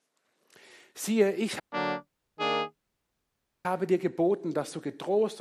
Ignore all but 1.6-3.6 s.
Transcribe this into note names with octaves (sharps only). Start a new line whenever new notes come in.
D3 F#3 A#3 D4
D#3 A#3 D4 G#4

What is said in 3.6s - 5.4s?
habe dir geboten, dass du getrost